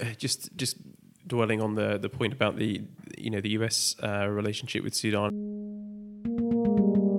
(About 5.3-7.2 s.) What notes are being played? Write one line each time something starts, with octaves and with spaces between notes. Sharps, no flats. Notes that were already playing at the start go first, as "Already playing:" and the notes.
Already playing: G#3
A#3
A#3
A#3
G#3
G3
G3